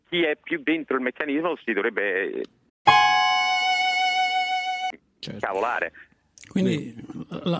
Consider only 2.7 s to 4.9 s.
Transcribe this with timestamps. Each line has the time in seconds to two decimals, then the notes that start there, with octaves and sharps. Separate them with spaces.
2.87 F#5 G#5 C6